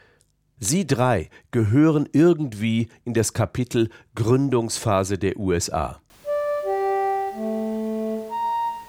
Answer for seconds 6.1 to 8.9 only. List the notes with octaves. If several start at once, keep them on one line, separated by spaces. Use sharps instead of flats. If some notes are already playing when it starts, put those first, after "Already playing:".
D5
G4
A3
A#5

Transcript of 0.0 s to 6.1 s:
Sie drei gehören irgendwie in das Kapitel Gründungsphase der USA.